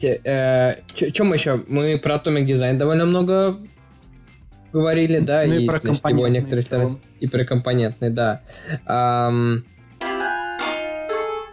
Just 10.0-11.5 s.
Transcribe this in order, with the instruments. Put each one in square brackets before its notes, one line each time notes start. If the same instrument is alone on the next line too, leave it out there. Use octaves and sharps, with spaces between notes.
[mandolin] C4 E4 G4 [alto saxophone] F4 [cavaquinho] B5
[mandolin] G#5 F#6 G6
[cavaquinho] D#4 F#4 F5
[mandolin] G#4 C#6 [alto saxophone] A4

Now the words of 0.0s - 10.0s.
Э, Чем еще? Мы про Atomic Design довольно много говорили, да, ну, и, и про значит, его некоторые стороны, и про компонентные, да. Эм,